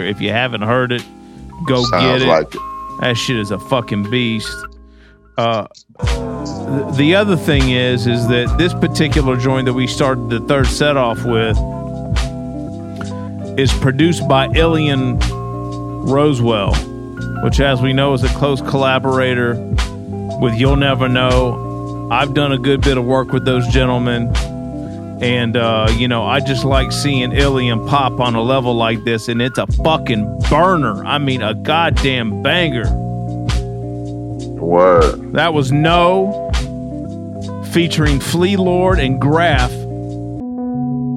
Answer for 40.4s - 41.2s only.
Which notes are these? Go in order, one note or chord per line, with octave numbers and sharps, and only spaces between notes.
B3
B3
C#3
C#3